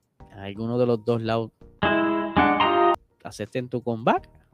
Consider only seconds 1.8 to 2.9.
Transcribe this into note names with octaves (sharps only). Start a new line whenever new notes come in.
G#3 E4
G#3 D4 F#5
F4 G4 D#5 A#5 C6